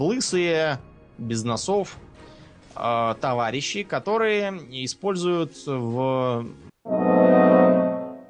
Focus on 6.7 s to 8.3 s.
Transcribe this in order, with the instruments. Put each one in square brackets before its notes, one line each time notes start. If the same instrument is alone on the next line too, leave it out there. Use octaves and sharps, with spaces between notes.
[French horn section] G#2 B2 F#3 A3 C4 D#5